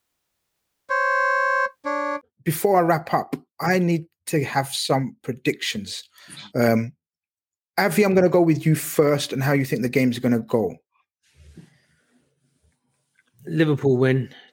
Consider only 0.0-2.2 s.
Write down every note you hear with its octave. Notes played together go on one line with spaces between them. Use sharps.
C5 C#5
D4 C#5